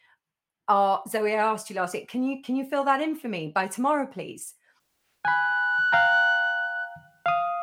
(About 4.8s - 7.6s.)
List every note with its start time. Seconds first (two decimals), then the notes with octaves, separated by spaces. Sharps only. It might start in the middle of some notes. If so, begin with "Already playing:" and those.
5.25 G#5 B5 F#6
5.92 F5 G5 A#5
7.26 F5 D#6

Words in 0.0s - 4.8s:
Uh, Zoe, I asked you last week, can you can you fill that in for me by tomorrow, please?